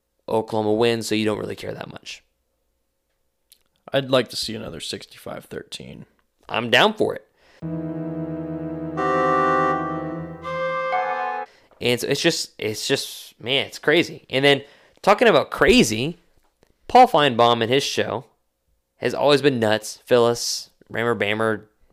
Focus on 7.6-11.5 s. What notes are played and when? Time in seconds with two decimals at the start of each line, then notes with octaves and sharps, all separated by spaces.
7.62 E2 D#3 E3
8.97 C4 F#4 G4
10.44 C5 D6
10.92 B3 A4 F#5 G#5